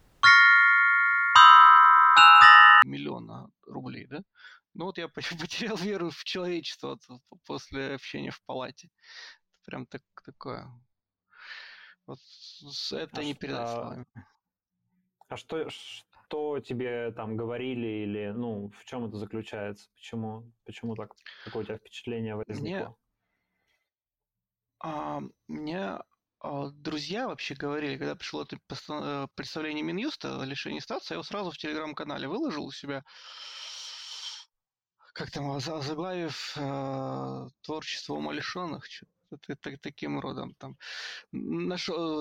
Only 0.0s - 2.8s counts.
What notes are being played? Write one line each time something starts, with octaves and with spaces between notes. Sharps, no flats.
C#6 F6 A6 A#6 C7 C#7
B5 C6 D#6 E6 G6
G#5 E6 F#6 E7 F7
D#6 A6 A#6 F#7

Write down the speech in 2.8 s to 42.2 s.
миллиона рублей, да? Ну вот я потерял веру в человечество после общения в палате. Это прям так, такое. Вот это а не передать словами. А что, что тебе там говорили или ну в чем это заключается? Почему, почему так какое у тебя впечатление возникло? Мне, а, мне а, друзья вообще говорили, когда пришло это э, представление Минюста о лишении статуса, я его сразу в телеграм-канале выложил у себя, как там, заглавив э, творчество умалишенных, таким родом. Там, нашел,